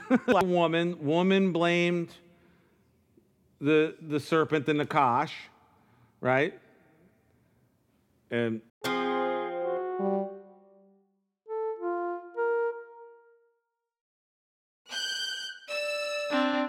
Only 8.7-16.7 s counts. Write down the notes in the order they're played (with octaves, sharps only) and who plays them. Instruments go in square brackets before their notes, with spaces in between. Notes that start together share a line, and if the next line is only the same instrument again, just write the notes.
[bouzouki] F3 C4 [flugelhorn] G#4
[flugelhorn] F#4
[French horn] G3
[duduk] A4
F4
A#4
[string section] F#6 G6
[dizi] D5 [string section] E6
[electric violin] C4 D4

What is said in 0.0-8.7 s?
woman, woman blamed the, the serpent, the Nakash, right? And,